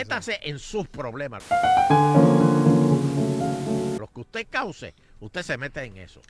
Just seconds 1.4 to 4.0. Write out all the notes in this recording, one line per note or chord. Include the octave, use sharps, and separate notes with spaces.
F5
F#5
G5
D3 G#5
F3 A#3 C#4
D3
F3 A#3 C#4
C#3
F#3 A3 C#4
C#3 F5
F#3 A3 C#4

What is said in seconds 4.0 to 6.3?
Los que usted cause, usted se mete en eso.